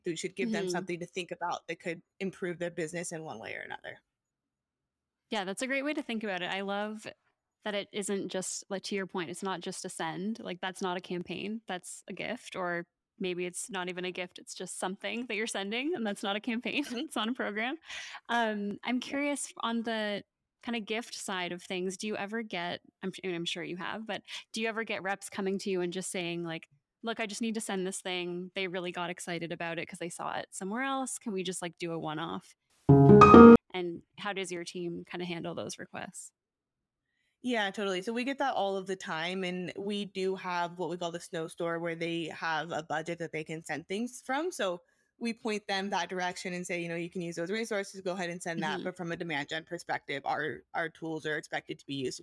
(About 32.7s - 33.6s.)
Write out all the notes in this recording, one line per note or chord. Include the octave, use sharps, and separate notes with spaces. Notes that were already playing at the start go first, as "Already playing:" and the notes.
C#3
G#3
D#6
A#3